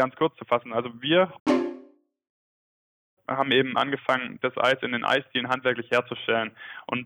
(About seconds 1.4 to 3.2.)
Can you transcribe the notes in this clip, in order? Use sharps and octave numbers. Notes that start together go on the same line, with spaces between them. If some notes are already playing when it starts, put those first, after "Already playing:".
C4 D4 F4 G4 C#5 D5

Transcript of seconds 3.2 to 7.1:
haben eben angefangen, das Eis in den Eisdielen handwerklich herzustellen und